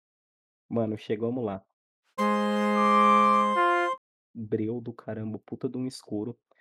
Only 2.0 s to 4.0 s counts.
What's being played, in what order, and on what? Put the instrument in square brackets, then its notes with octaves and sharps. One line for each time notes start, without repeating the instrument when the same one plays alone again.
[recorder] G#3 [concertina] C5 C6
[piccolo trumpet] D6
F4